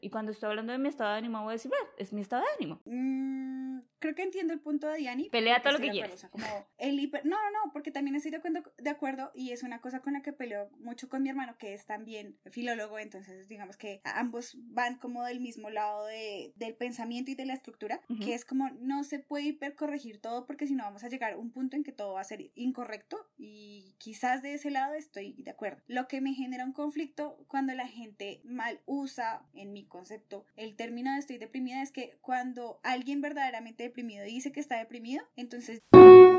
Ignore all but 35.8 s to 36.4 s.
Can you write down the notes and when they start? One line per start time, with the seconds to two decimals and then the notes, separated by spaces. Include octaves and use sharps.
35.94 F#4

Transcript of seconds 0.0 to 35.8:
Y cuando estoy hablando de mi estado de ánimo, voy a decir, bueno, es mi estado de ánimo. Mm, creo que entiendo el punto de Diani. Pelea todo lo estoy que acuerdo, o sea, como el hiper... No, no, no, porque también estoy de acuerdo, de acuerdo y es una cosa con la que peleo mucho con mi hermano, que es también filólogo, entonces digamos que ambos van como del mismo lado de, del pensamiento y de la estructura, Ujú. que es como no se puede hipercorregir todo porque si no vamos a llegar a un punto en que todo va a ser incorrecto y quizás de ese lado estoy de acuerdo. Lo que me genera un conflicto cuando la gente mal usa, en mi concepto, el término de estoy deprimida es que cuando alguien verdaderamente deprimido dice que está deprimido, entonces